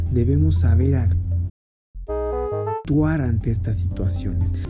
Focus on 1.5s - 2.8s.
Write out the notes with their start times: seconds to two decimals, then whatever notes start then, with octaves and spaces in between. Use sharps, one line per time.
1.95 F1
2.09 B1 D#4 G#4
2.32 B3
2.52 G#2 D#3
2.66 A4